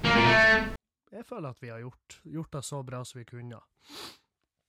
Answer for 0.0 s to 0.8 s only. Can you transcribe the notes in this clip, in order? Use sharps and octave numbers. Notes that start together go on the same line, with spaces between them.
A#3
A#2
A3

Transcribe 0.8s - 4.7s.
jeg føler at vi har gjort, gjort, det så bra som vi kunne.